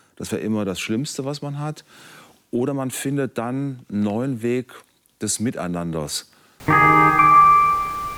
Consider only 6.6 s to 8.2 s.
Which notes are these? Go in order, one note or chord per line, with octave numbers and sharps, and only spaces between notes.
D#3 G4 G#4
D6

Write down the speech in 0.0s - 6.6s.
Das wäre immer das Schlimmste, was man hat. Oder man findet dann einen neuen Weg des Miteinanders,